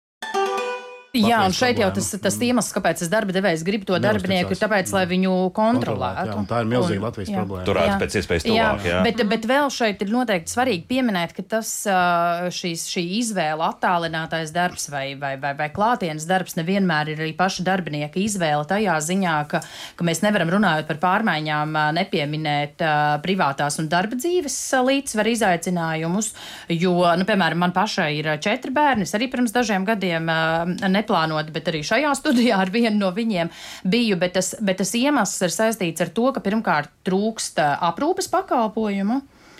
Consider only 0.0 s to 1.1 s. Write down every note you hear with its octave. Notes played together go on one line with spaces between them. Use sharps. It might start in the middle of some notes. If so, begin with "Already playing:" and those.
A5
G4
B4
B4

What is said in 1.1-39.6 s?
Jā, un šeit problēma. jau tas, tas mm. iemesls, kāpēc tas darba devējs grib to darbinieku, ir tāpēc, lai viņu kontrolētu. Jā, tā ir milzīga un, Latvijas jā. problēma. Turēt pēc iespējas tuvāk. Jā, jā. Bet, bet vēl šeit ir noteikti svarīgi pieminēt, ka tas, šīs, šī izvēle attālinātais darbs vai, vai, vai, vai klāt klātienes darbs nevienmēr ir arī paša darbinieka izvēle tajā ziņā, ka, ka mēs nevaram runājot par pārmaiņām, nepieminēt privātās un darba dzīves līdzsvaru izaicinājumus, jo, nu, piemēram, man pašai ir četri bērni, es arī pirms dažiem gadiem neplānot, bet arī šajā studijā ar vienu no viņiem biju, bet tas, bet tas iemesls ir saistīts ar to, ka pirmkārt trūkst aprūpes pakalpojumu